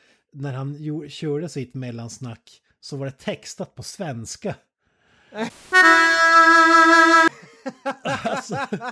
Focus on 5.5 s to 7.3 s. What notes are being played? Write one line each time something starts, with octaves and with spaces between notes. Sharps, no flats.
F#4
E4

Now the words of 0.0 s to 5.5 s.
när han gjorde, körde sitt mellansnack så var det textat på svenska.